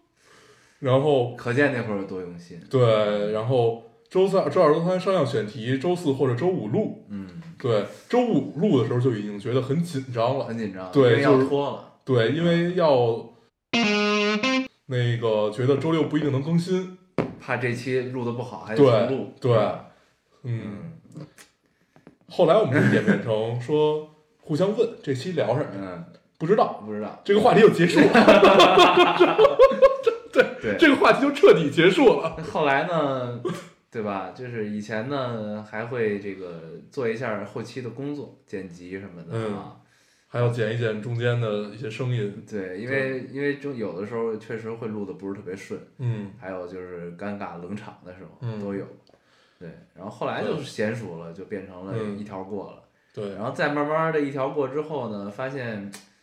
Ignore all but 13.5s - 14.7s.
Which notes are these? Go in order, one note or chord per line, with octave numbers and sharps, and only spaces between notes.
A#3
G#3
C4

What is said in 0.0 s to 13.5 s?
然后可见那会儿有多用心。对，然后周三、周二、周三商量选题，周四或者周五录，嗯，对，周五录的时候就已经觉得很紧张了。很，紧张，对就是拖了，对，因为要